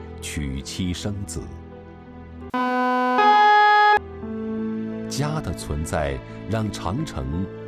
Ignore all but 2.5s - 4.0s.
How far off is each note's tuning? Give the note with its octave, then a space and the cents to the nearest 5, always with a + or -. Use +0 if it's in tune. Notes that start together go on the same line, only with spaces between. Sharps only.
B3 +30
G#4 +15